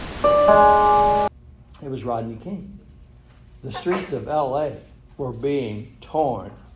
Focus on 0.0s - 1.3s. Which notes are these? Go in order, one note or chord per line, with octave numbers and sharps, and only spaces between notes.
D5
G#3